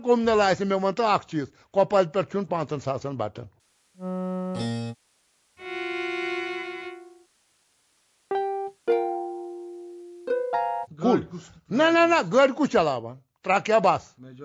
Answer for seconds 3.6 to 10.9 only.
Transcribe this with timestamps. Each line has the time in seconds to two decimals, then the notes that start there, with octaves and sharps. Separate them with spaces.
3.97 F#3
4.55 A#2 A#3
5.61 F4 F#4
8.31 G4 G5
8.88 F4 A#4 F5 G5
10.27 B4 C5
10.53 F5 G#5 A#5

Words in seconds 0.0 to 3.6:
کومنل آ مے ون تو اخ چیز. کوپل پہ چھ پانچن ساسن بٹن